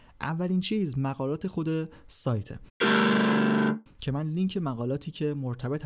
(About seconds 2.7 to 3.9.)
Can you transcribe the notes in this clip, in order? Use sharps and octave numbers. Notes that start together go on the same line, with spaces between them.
D3 G3 A3 F4 G4 A#4